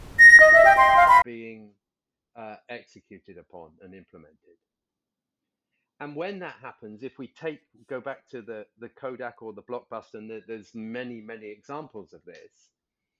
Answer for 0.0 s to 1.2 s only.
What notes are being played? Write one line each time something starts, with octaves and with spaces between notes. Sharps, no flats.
A#6
D#5
E5
G5
C6
F5
B5